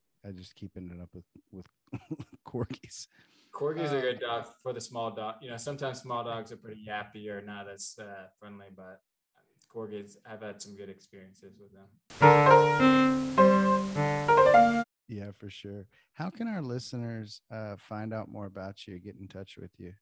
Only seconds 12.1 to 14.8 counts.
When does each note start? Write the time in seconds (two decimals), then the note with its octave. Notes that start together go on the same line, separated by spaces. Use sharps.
12.21 D3 A#4
12.46 C5
12.50 A#4
12.79 C4
13.38 G3 C5
13.96 D3
14.28 A#4
14.37 C5
14.46 D5
14.53 A#3 F5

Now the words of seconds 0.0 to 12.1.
I just keep ending up with with corgis. Corgis are good um, dog for the small dog. You know, sometimes small dogs are pretty yappy or not as uh, friendly, but corgis, I've had some good experiences with them.